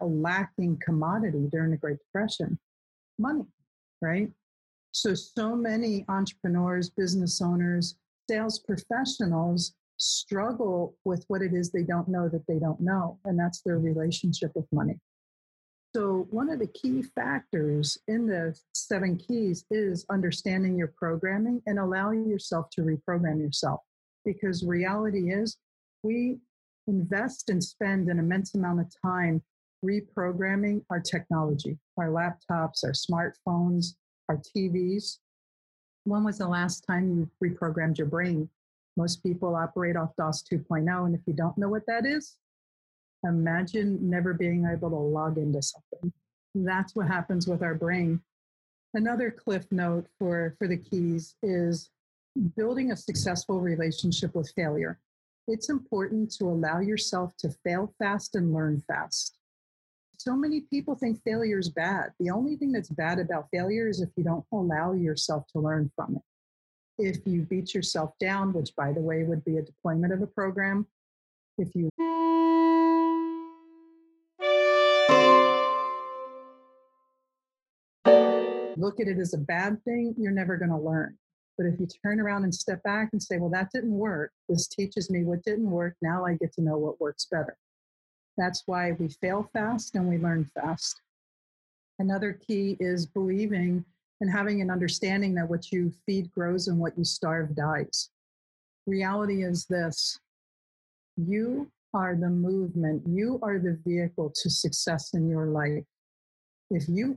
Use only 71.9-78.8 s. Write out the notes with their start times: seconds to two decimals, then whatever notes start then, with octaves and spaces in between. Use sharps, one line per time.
71.99 E4
74.41 F#4 D5
75.09 C4 C5
78.05 A#3 B3 F#4 A4 D5